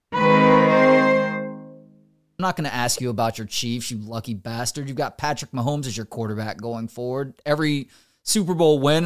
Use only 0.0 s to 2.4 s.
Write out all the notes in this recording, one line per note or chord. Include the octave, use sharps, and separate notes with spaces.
D#3 G#3 C4 B4
C5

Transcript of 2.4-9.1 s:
not going to ask you about your Chiefs, you lucky bastard. You've got Patrick Mahomes as your quarterback going forward. Every Super Bowl win,